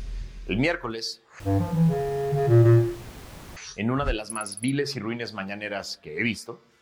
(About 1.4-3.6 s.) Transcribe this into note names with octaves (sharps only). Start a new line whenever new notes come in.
G2
F3
E3
C#3
C#3
A#2
A#2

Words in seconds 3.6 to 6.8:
en una de las más viles y ruines mañaneras que he visto,